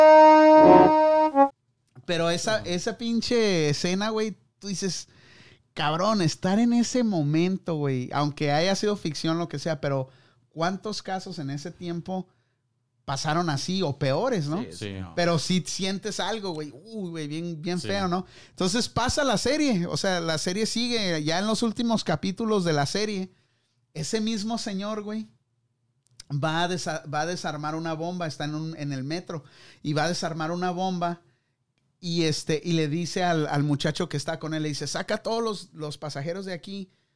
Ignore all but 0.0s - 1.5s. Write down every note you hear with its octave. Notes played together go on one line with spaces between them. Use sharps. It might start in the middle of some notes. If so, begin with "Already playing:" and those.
Already playing: D#4
F2 D3 F#3
C#4